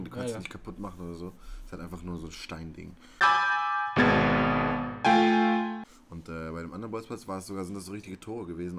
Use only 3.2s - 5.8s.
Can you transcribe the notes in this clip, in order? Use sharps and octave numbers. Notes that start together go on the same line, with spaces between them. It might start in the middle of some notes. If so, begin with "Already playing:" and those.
G#5 B5 D6 E6 G6 A6
G#1 B2 G#3 B3 G#6 A6
A3 F4 G5 G#5